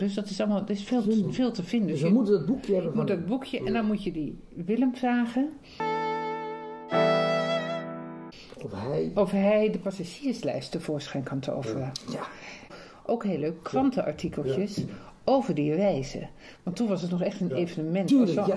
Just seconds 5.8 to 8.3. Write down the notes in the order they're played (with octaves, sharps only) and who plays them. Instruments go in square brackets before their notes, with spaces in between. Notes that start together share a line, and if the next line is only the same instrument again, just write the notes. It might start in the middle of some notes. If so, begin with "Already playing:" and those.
Already playing: [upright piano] E3 B3 D4 [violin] A4
[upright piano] E3 G3 B3 E4 A4 [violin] E5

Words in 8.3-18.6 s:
of hij... of hij de passagierslijst tevoorschijn kan toveren. Ja. Ook heel leuk, krantenartikeltjes over die reizen. Want toen was het nog echt een evenement Tuurlijk, als zo'n ja.